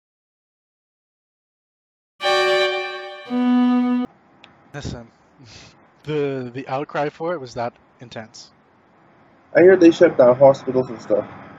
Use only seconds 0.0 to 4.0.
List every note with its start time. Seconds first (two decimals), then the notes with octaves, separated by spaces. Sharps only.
2.22 F#4 D5 G5
3.29 B3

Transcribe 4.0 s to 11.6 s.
Listen, the the outcry for it was that intense. I hear they shut down hospitals and stuff.